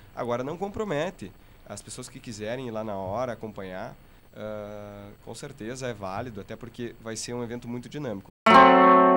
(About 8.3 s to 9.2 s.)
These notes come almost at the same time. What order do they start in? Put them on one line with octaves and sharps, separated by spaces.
A3 F#3 C4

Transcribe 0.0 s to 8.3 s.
Agora não compromete as pessoas que quiserem ir lá na hora acompanhar. Uh, com certeza é válido, até porque vai ser um evento muito dinâmico.